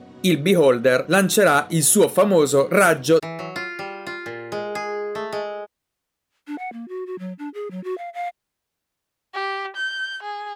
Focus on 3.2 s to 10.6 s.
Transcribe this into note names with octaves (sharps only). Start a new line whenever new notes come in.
E3
F#3
F4
G3
F4
A#2
G#3
G#4
A3
G#3
D4
F#5
A#3
F#4
F#4
F#3
D4
G#4
F#3
F#4
F5
F5
G4
G6
G#4